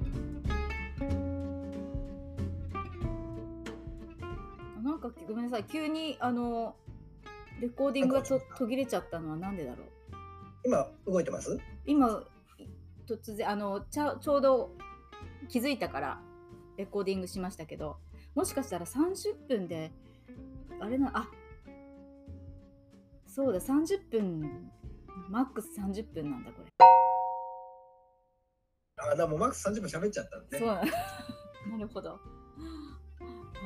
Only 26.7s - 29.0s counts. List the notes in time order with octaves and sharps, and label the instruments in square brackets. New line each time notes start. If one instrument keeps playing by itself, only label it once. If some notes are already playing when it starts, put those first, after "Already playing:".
[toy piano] C5 F#5 A#5